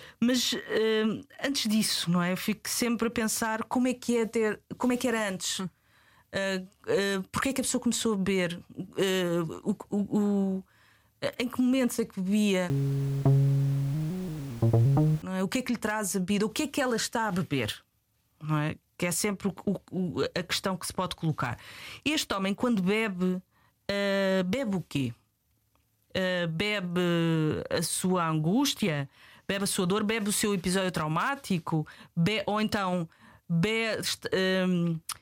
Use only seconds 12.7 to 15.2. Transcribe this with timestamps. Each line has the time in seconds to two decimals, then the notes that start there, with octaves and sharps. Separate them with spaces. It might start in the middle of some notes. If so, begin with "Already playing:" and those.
Already playing: C#3
13.25 C#3
13.94 D#3
14.10 F#3
14.28 D#3
14.39 C#3
14.50 A#2
14.62 A#2
14.73 A#2
14.85 C#3
14.97 D#3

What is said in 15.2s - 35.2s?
Não é? O que é que lhe traz a bebida? O que é que ela está a beber? Não é? Que é sempre o, a questão que se pode colocar. Este homem, quando bebe, bebe o quê? Uh, bebe a sua angústia, bebe a sua dor, bebe o seu episódio traumático, be ou então bebe, um, ehm,